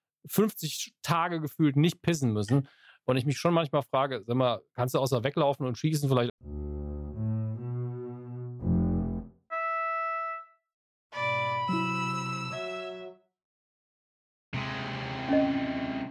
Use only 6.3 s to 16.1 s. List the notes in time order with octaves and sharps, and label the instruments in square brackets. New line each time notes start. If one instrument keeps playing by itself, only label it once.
[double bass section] D2
A2
B2
F1
[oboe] E5
[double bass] G#2 B2 [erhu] D5 [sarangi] B5
[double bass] C3 [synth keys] F#3 E4 [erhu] E6
[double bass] F#3 [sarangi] E5 [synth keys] G#6
[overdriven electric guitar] C3 G#3
[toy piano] C#4 D#5